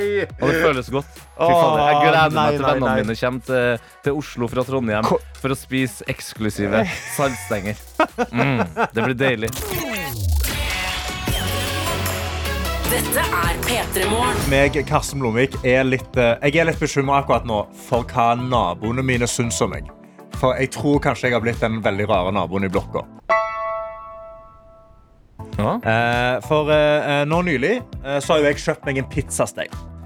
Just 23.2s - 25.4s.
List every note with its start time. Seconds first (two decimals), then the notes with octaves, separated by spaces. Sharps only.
23.30 E5 A5 C#6 E6 B6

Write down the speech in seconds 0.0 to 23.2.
Og det føles godt. Jeg gleder meg til vennene mine kommer til, til Oslo fra Trondheim for å spise eksklusive saltstenger. Mm, det blir deilig. Dette er P3 Morgen. meg, Karsten Blomvik, er litt, eh, jeg er litt bekymra akkurat nå for hva naboene mine syns om meg. For jeg tror kanskje jeg har blitt den veldig rare naboen i blokka.